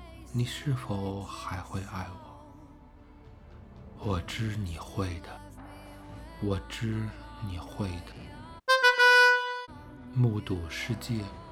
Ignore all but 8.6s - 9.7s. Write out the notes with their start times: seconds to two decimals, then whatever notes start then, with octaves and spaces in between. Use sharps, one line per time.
8.69 C5
8.83 B4
8.98 B4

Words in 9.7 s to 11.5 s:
目睹世界，